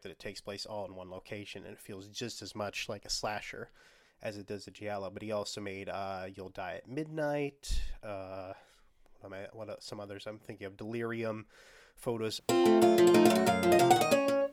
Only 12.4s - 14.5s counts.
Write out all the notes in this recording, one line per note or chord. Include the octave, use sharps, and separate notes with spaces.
C4 F4
A3
F#2 F4
F3
F4
A3 D#4
F4
F#2
F#4
F#2 F5
F3
D#5
C3 F5
F#5
D#3
D#5
C#4 C#5
C#4